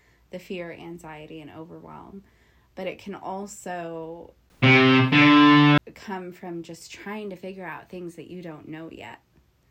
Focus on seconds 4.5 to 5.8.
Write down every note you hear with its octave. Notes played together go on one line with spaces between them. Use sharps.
C3
D3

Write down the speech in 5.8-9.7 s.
come from just trying to figure out things that you don't know yet.